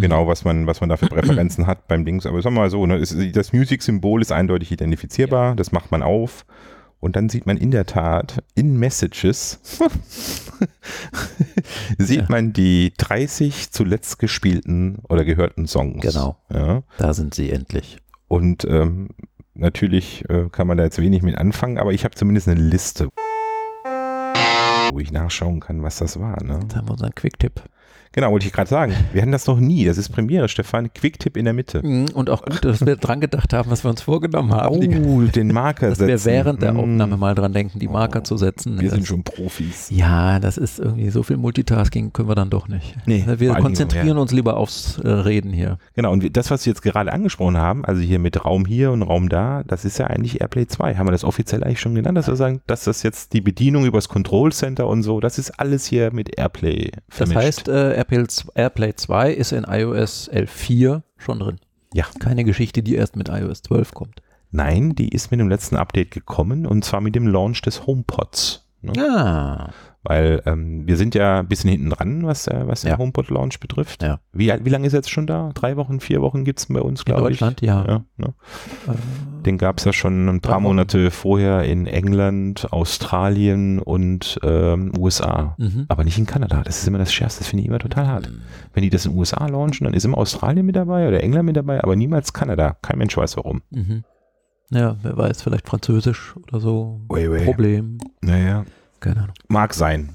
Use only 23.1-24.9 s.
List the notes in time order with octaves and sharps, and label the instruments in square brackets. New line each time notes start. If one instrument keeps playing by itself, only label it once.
[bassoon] A4
C4
[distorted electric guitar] A#2